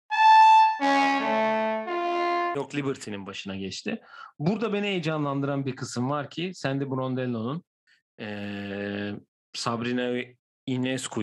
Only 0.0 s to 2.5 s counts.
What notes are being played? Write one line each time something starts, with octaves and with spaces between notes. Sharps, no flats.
A5
C#4
A3
F4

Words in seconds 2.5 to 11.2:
York Liberty'nin başına geçti. Burada beni heyecanlandıran bir kısım var ki Sandy Brondello'nun e, Sabrina Ionescu